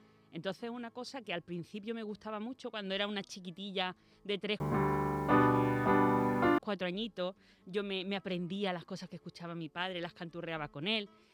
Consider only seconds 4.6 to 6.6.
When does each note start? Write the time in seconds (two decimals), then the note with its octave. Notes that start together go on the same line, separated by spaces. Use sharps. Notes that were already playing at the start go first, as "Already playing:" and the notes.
Already playing: D2 D3 G3
4.72 D2 D3 G3
5.28 B2 G3 B3 D4
5.86 B2 G3 B3 D4
6.42 D4 F4